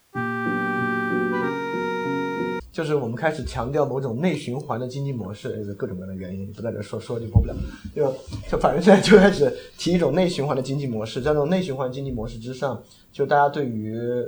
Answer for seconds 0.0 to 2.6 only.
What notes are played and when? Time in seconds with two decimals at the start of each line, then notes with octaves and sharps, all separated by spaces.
0.15 A#2 G4
0.46 F#3 B3 D4 F#4
0.78 A#2
1.10 F#3 B3 D4 F#4
1.32 B4
1.41 C#3 A#4
1.73 F#3 B3
2.04 C#3
2.36 F#3 B3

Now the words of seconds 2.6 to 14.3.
就是我们开始强调某种内循环的经济模式，各种各样的原因不在这说说就播不了，就就反正现在就开始提一种内循环的经济模式，在这种内循环经济模式之上，就大家对于